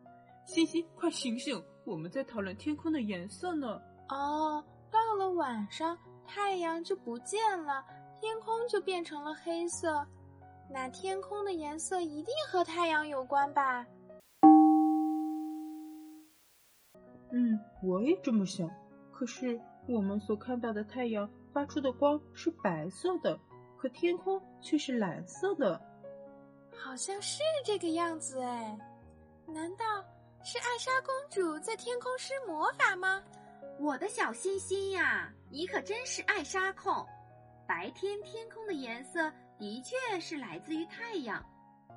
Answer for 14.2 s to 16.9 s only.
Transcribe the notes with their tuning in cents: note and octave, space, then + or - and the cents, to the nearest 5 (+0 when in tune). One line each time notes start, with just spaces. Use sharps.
D#4 +0 G5 -10 C#6 +0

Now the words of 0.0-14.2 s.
西西，快醒醒，我们在讨论天空的颜色呢。哦，到了晚上，太阳就不见了，天空就变成了黑色。那天空的颜色一定和太阳有关吧？